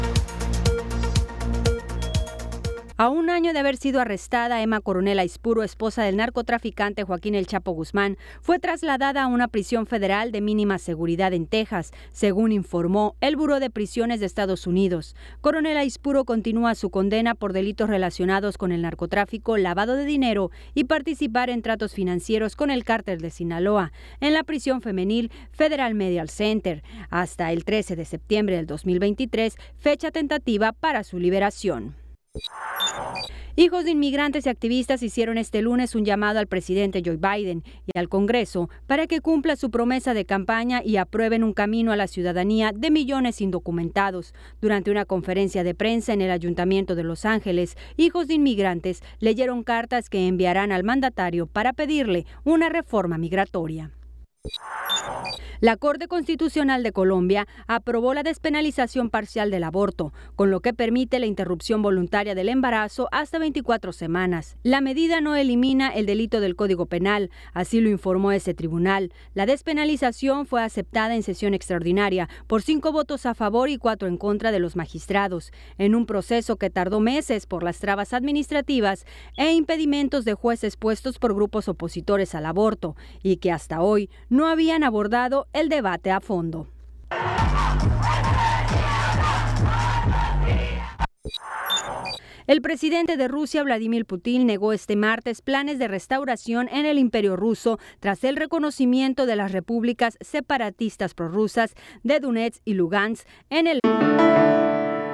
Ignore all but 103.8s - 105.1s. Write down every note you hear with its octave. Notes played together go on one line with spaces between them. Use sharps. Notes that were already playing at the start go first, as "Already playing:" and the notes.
A3
D3
E4
D3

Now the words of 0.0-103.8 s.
A un año de haber sido arrestada, Emma Coronel Aispuro, esposa del narcotraficante Joaquín El Chapo Guzmán, fue trasladada a una prisión federal de mínima seguridad en Texas, según informó el Buró de Prisiones de Estados Unidos. Coronel Aispuro continúa su condena por delitos relacionados con el narcotráfico, lavado de dinero y participar en tratos financieros con el cártel de Sinaloa, en la prisión femenil Federal Medial Center, hasta el 13 de septiembre del 2023, fecha tentativa para su liberación. Hijos de inmigrantes y activistas hicieron este lunes un llamado al presidente Joe Biden y al Congreso para que cumpla su promesa de campaña y aprueben un camino a la ciudadanía de millones indocumentados. Durante una conferencia de prensa en el Ayuntamiento de Los Ángeles, hijos de inmigrantes leyeron cartas que enviarán al mandatario para pedirle una reforma migratoria. La Corte Constitucional de Colombia aprobó la despenalización parcial del aborto, con lo que permite la interrupción voluntaria del embarazo hasta 24 semanas. La medida no elimina el delito del Código Penal, así lo informó ese tribunal. La despenalización fue aceptada en sesión extraordinaria por cinco votos a favor y cuatro en contra de los magistrados, en un proceso que tardó meses por las trabas administrativas e impedimentos de jueces puestos por grupos opositores al aborto, y que hasta hoy no habían abordado el debate a fondo. El presidente de Rusia, Vladimir Putin, negó este martes planes de restauración en el imperio ruso tras el reconocimiento de las repúblicas separatistas prorrusas de Donetsk y Lugansk en el